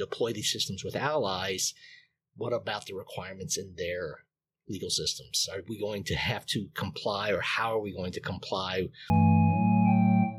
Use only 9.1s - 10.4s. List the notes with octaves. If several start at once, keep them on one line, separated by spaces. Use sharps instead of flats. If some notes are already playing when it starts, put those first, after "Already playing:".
Already playing: G2 E3 A3 G#5
A2 F#3 A3
G5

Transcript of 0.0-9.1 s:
deploy these systems with allies, what about the requirements in their legal systems? Are we going to have to comply or how are we going to comply